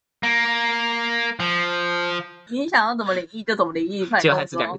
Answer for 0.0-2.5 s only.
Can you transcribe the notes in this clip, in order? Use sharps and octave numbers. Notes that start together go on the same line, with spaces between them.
A#3
F3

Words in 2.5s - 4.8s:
你想要怎么灵异就怎么灵异，快结点跟我说果还是两个。